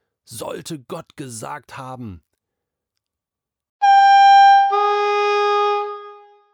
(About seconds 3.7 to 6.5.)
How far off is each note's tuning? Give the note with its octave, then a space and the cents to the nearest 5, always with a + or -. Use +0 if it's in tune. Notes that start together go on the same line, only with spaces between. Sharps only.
G5 +20
G#4 -15